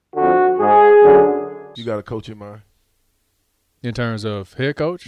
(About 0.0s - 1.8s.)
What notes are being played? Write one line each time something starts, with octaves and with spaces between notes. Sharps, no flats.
F2 D3 F#4
G#2 G#4
F#2 D3